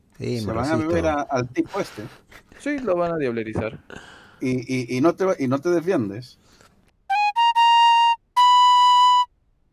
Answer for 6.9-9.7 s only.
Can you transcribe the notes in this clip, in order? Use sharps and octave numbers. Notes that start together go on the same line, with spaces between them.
G5
G#5
A#5
A#5
B5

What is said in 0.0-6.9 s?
Sí, Se me van a beber a- al tipo este Sí, lo van a diablerizar. Y, y, y no te, y no te defiendes.